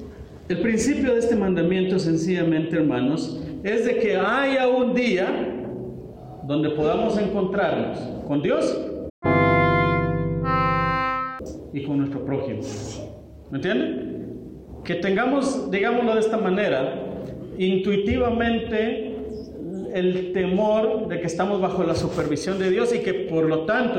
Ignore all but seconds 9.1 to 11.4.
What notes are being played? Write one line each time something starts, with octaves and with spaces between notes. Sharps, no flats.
G1 C3 E3 F4
C4